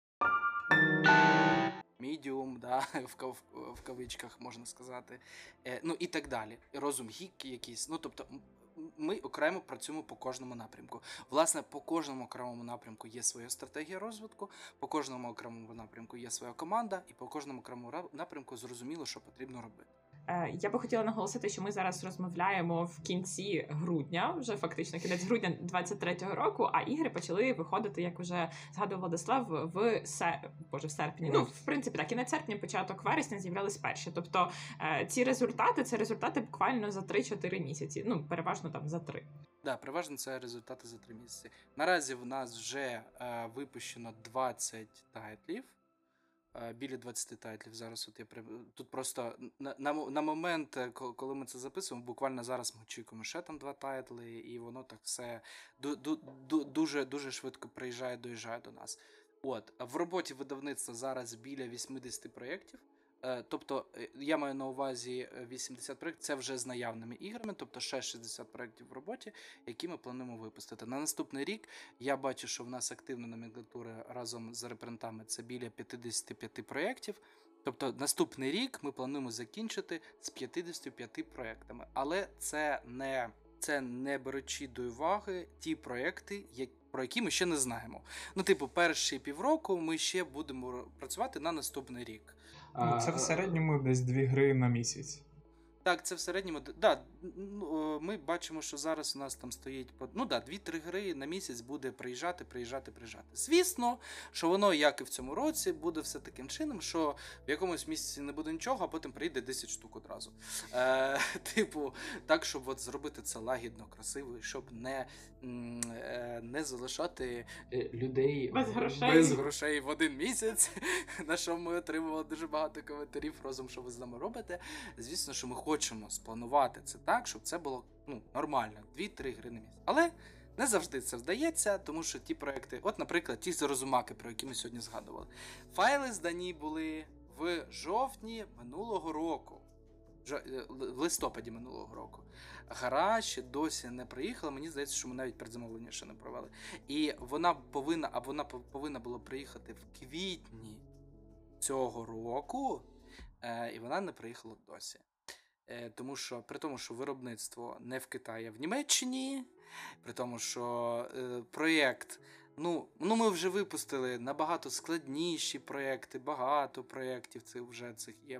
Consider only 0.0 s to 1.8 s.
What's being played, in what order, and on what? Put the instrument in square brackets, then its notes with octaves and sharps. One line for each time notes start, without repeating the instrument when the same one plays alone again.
[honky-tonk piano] D6 F6
[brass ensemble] D#3 E3 F#3 [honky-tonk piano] A6
[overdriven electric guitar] E4 G4 [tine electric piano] A5 F#6